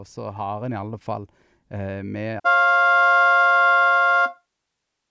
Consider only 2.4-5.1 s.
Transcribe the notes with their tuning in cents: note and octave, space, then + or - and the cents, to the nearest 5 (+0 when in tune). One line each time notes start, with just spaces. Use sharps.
C#5 -45 F5 +0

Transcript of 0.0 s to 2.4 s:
så har en i alle fall eh, med